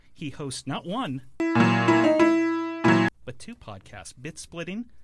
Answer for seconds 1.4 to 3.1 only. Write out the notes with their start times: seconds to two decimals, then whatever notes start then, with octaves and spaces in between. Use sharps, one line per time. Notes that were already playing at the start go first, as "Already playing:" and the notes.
Already playing: E4
1.55 A#2 F#3
1.88 E4
2.04 D#4
2.19 E4
2.84 A#2 F#3 E4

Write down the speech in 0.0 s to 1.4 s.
He hosts not one